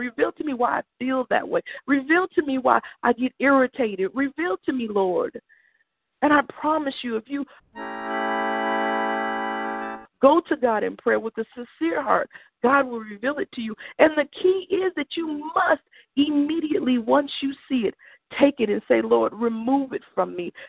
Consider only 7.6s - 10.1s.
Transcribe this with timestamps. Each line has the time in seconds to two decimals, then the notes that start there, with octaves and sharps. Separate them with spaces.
7.75 A3 C#4 E4 G4 A#5
8.10 B5
9.80 A5